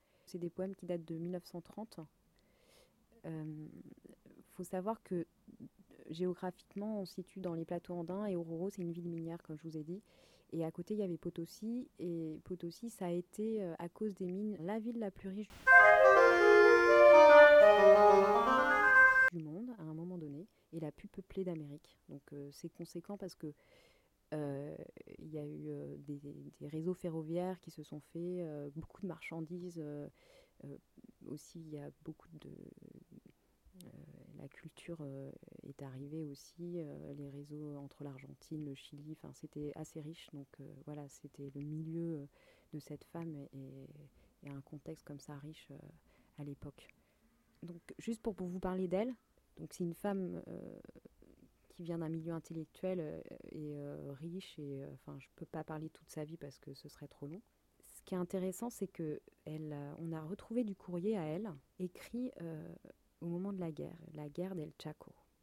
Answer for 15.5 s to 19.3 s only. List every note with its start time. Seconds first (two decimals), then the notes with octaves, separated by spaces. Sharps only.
15.67 C5 F5
15.79 G#4 D#5
15.99 G4 C5
16.15 F4 A#4
16.39 G#4
16.64 A#4
16.88 D5
17.04 F4
17.13 D#4
17.29 D4
17.60 G#3 D#5
17.77 G3
17.94 G#3
18.09 G3
18.22 G#3
18.34 A#3
18.46 C4
18.58 D4
18.70 G#4
18.83 C5
18.95 C5
19.07 C5